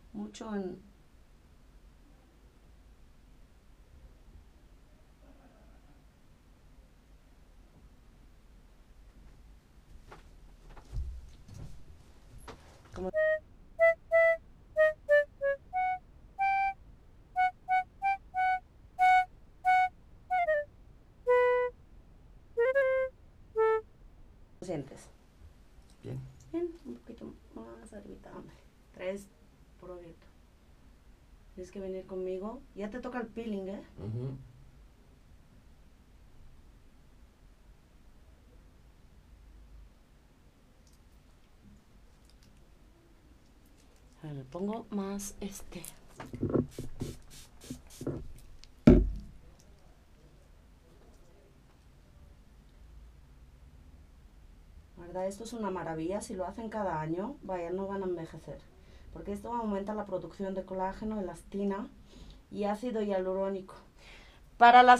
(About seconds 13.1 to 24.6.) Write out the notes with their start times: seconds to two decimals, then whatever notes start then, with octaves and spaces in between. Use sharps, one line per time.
13.14 D#5
13.80 E5
14.12 E5
14.77 D#5
15.09 D5
15.41 C#5
15.74 F#5
16.39 G5
17.36 F#5
17.69 F#5
18.03 G5
18.35 F#5
18.99 F#5
19.65 F#5
20.30 F#5
20.39 F5
20.47 D#5
20.54 D5
21.27 B4
22.57 A#4
22.65 C5
22.74 C#5
22.82 C5
23.56 A4